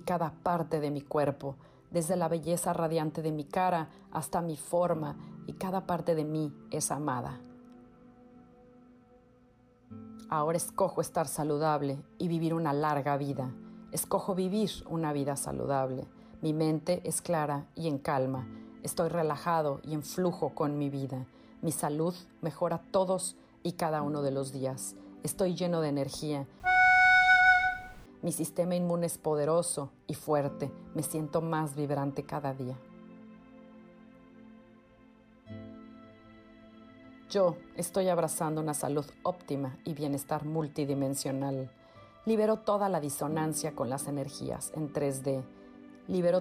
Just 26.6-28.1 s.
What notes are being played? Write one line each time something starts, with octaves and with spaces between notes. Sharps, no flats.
F#5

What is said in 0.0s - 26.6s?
cada parte de mi cuerpo, desde la belleza radiante de mi cara hasta mi forma, y cada parte de mí es amada. Ahora escojo estar saludable y vivir una larga vida. Escojo vivir una vida saludable. Mi mente es clara y en calma. Estoy relajado y en flujo con mi vida. Mi salud mejora todos y cada uno de los días. Estoy lleno de energía.